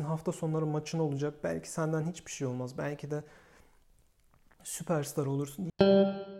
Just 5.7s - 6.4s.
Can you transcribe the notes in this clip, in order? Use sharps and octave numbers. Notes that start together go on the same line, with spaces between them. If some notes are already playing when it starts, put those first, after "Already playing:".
G3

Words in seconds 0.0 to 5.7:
Hafta sonları maçın olacak. Belki senden hiçbir şey olmaz. Belki de süperstar olursun.